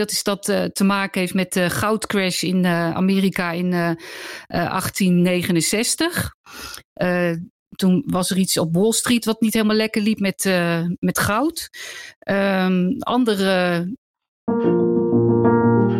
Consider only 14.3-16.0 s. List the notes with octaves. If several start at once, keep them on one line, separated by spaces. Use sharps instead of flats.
A#3
F3
A#3
A#3
A#2
A#3
A#3
A#2
G3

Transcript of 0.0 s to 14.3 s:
Dat is dat eh, te maken heeft met de in eh, Amerika in eh, eh, 1869. Eh, toen was er iets op Wall Street wat niet helemaal lekker liep met, met goud. Ehm, andere,